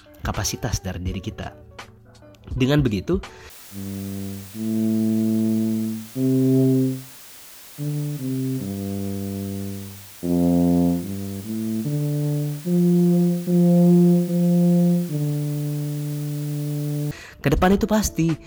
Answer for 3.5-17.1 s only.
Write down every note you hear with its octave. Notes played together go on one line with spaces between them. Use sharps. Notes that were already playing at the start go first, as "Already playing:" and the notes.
G2
A2
C3
D3
C3
G2
F2
G2
A2
D3
F3
F3
F3
D3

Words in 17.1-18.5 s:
ke depan itu pasti